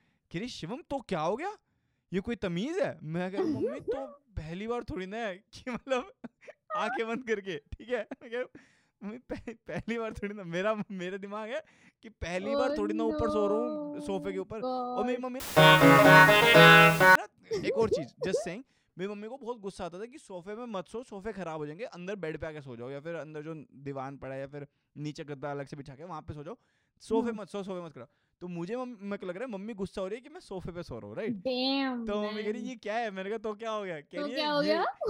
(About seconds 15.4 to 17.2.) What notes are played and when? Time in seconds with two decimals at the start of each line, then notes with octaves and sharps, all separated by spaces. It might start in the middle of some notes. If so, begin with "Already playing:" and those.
15.57 D#3 F#3
15.81 C#3 E3
15.98 G#3
16.04 D#3 F#3
16.28 G#3
16.42 A#3
16.54 E3 G#3
17.00 F#3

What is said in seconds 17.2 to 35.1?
ना एक और चीज़ जस्ट सेइंग मेरी मम्मी को बहुत गुस्सा आता था कि सोफे में मत सो सोफे खराब हो जाएँगे अंदर बेड पे आके सो जाओ या फिर अंदर जो दीवान पड़ा है या फिर नीचे गद्दा अलग से बिछा के वहाँ पे सो जाओ। सोफे हम्म। मत सो सोफे मत करो। तो मुझे मेरे को लग रहा है मम्मी गुस्सा हो रही है कि मैं सोफे पे सो रहा हूँ राइट तो मम्मी कह रही ये क्या है? मैंने कहा तो क्या हो गया? कह तो रही क्या है